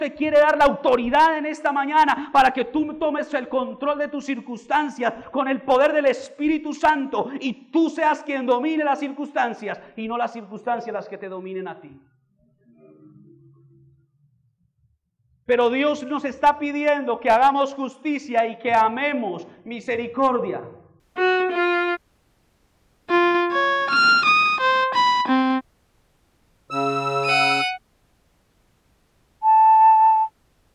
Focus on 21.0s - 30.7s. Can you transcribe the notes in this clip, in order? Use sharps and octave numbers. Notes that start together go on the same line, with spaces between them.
F#4
F4
F4
C#5
F6
D#6
C5
B5
C4
C#3 E6
F#5 D#7
A5